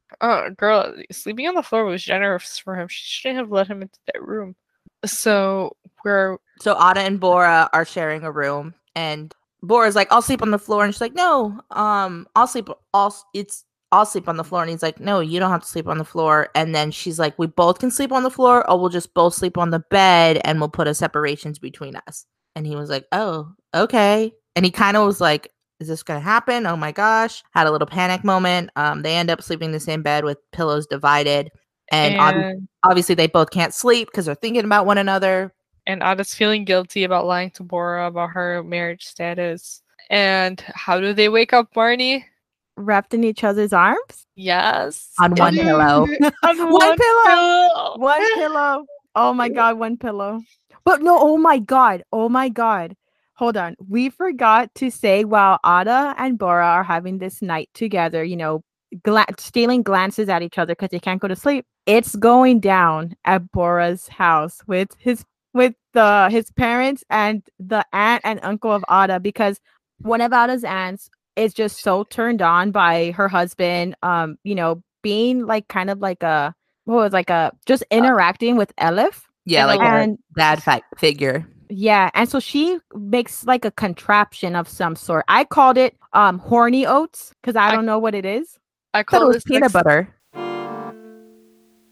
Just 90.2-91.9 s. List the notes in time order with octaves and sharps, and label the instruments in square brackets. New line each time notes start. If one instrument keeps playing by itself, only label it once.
[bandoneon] D3 G3 A#3 [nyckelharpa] F4
[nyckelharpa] A3